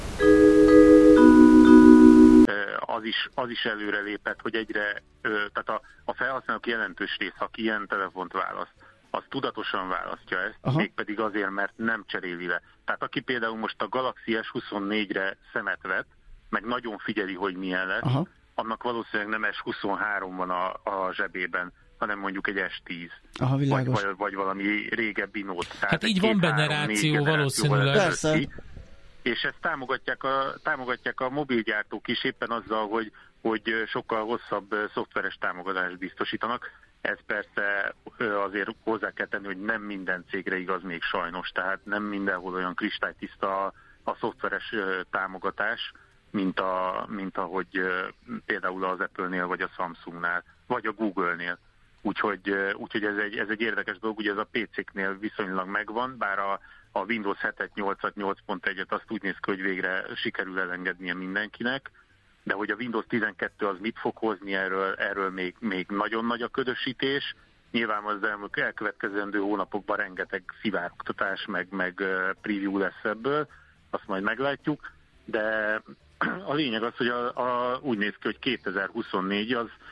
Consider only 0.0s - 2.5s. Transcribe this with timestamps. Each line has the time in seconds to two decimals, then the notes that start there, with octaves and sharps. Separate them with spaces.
0.19 D#4 G#4 B4
0.68 D#4 G#4 B4
1.16 B3 D#4 F#4
1.65 B3 D#4 F#4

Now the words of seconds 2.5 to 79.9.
az is, az is előre lépett, hogy egyre, tehát a, a felhasználók jelentős rész, aki ilyen telefont választ, az tudatosan választja ezt, Aha. mégpedig azért, mert nem cseréli le. Tehát aki például most a Galaxy S24-re szemet vet, meg nagyon figyeli, hogy milyen lesz, Aha. annak valószínűleg nem S23 van a, a zsebében, hanem mondjuk egy S10. Aha, vagy, vagy, vagy valami régebbi. Tehát hát így van benne ráció valószínűleg. Persze és ezt támogatják a, támogatják a mobilgyártók is éppen azzal, hogy, hogy sokkal hosszabb szoftveres támogatást biztosítanak. Ez persze azért hozzá kell tenni, hogy nem minden cégre igaz még sajnos, tehát nem mindenhol olyan kristálytiszta a, a szoftveres támogatás, mint, a, mint ahogy például az Apple-nél, vagy a Samsungnál, vagy a Google-nél. Úgyhogy, úgyhogy ez, egy, ez egy érdekes dolog, ugye ez a PC-knél viszonylag megvan, bár a, a Windows 7-et, 8-at, 8.1-et azt úgy néz ki, hogy végre sikerül elengednie mindenkinek, de hogy a Windows 12 az mit fog hozni, erről, erről még, még nagyon nagy a ködösítés. Nyilván az elkövetkezendő hónapokban rengeteg szivároktatás, meg, meg preview lesz ebből, azt majd meglátjuk, de a lényeg az, hogy a, a, úgy néz ki, hogy 2024 az